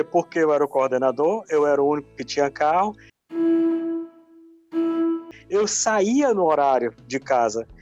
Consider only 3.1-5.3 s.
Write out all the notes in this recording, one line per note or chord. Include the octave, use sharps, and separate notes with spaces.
E4
E4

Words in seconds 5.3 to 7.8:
eu saía no horário de casa.